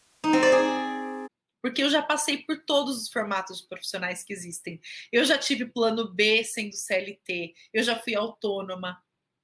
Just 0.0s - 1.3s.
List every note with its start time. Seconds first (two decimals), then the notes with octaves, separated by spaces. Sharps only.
0.24 D#4
0.33 C4
0.43 D5
0.52 G#4